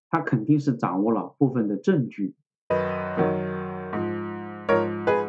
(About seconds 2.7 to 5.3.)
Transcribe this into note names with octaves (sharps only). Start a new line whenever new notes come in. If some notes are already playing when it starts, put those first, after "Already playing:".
Already playing: F#2 D#3 F#3 B4 D#5
F#2 D#3 F#3
G#2 F3
G#2 F3 A#4 C#5
G#4 B4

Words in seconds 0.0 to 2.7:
他肯定是掌握了部分的证据，